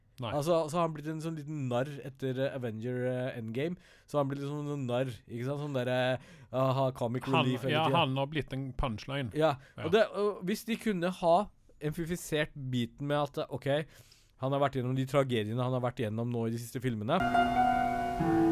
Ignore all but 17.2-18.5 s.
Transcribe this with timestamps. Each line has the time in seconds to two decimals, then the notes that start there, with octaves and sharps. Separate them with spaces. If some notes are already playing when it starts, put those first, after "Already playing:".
Already playing: B2 F5
17.34 F5
17.56 F#5
18.19 A2 E3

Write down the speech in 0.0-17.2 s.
Nei. Altså, så har han blitt en sånn liten narr etter eh, Avenger uh, Endgame. Så han blitt liksom en narr. Ikke sant? Sånn derre uh, comic han, relief hele ja, han har blitt en punchline. Ja, Ja. og, det, og hvis de kunne ha emfifisert biten med at OK, han har vært gjennom de tragediene han har vært gjennom nå i de siste filmene,